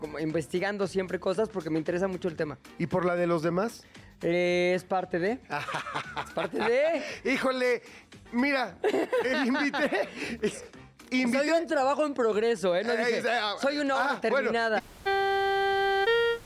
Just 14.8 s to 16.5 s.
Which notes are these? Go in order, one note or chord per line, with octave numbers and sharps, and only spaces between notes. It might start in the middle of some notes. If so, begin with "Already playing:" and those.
G4
A#4